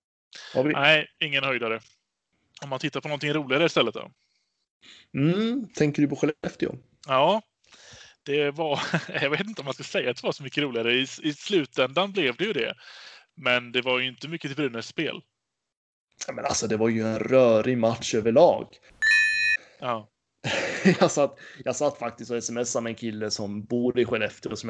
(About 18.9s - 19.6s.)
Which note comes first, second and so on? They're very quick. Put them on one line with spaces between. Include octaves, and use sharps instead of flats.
A6 A#6 D#7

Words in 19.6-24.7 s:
Ja. jag, satt, jag satt faktiskt och smsade med en kille som bor i Skellefteå som